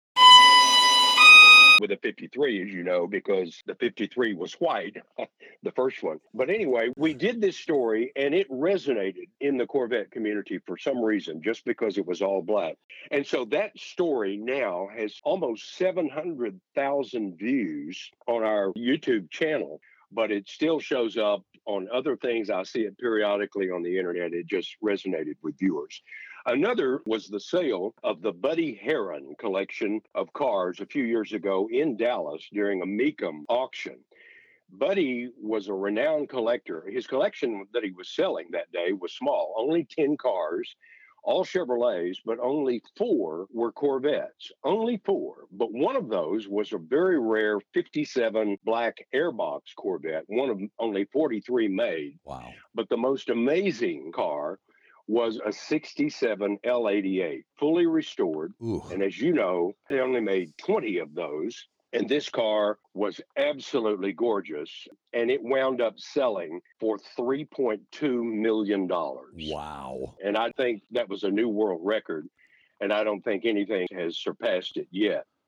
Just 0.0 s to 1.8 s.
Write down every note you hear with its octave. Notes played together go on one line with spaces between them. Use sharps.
B5
D#6